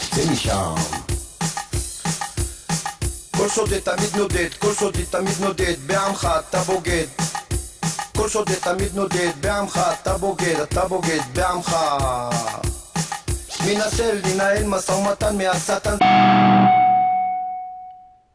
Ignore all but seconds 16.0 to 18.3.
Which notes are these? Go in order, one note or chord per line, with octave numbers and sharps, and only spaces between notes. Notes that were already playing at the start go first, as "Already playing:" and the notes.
B2 G3 D#4 F#5